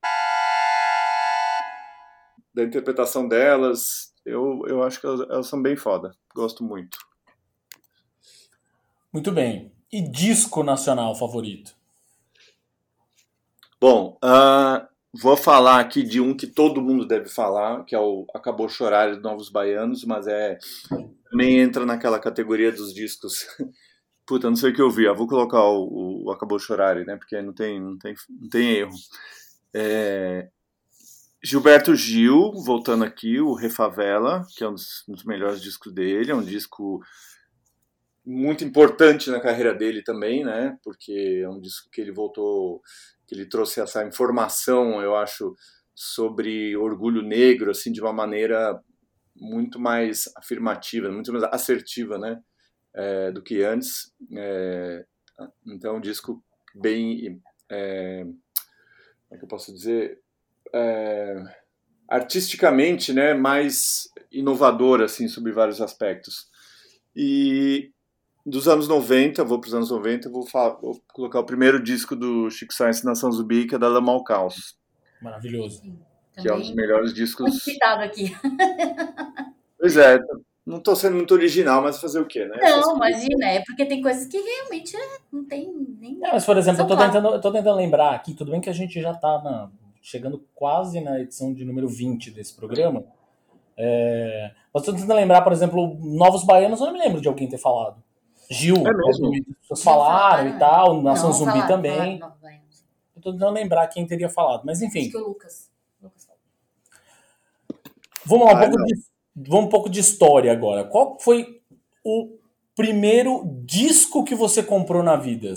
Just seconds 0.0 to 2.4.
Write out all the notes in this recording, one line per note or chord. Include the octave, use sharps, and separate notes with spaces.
F5 F#5 G#5 A5 B5 F6